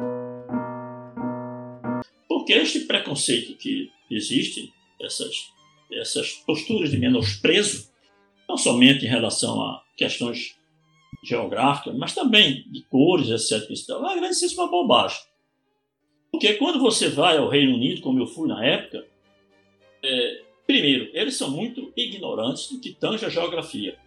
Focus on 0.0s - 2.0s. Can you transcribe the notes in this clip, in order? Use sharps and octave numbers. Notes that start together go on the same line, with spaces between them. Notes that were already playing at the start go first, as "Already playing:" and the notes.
Already playing: B2 A#3 B4
B2 A#3
B2 A#3
B2 A#3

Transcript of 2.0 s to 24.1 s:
Porque este preconceito que existe, essas, essas posturas de menosprezo, não somente em relação a questões geográficas, mas também de cores, etc. É uma grandíssima bobagem. Porque quando você vai ao Reino Unido, como eu fui na época, é, primeiro, eles são muito ignorantes do que tange a geografia.